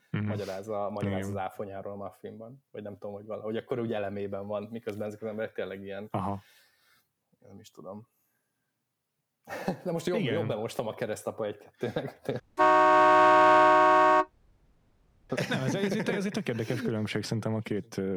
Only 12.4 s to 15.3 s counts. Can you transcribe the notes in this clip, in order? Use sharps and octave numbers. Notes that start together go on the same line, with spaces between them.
D#4 F#4